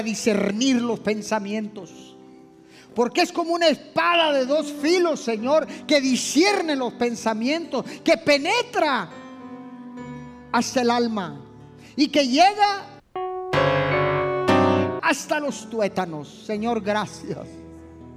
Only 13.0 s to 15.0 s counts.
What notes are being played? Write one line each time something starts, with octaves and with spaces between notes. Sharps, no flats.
F#4
G1 C#3 C5 C#5
F#4 D5 C#7
G2 C3 F#3 G3 C4 D4 D#4